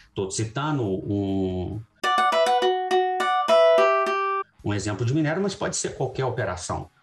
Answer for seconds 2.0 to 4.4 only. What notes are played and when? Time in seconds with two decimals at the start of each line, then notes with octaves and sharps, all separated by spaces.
2.04 D5 F#5
2.18 F#5
2.32 B4 E5
2.46 F#5
2.62 F#4
2.91 F#4
3.20 D5 F#5
3.48 B4 E5
3.78 G4
4.06 G4